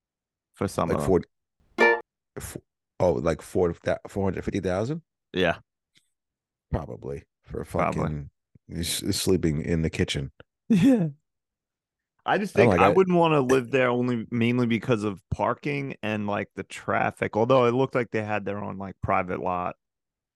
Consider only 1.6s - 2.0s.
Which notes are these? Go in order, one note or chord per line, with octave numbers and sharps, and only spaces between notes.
F4 A#4 D5 A5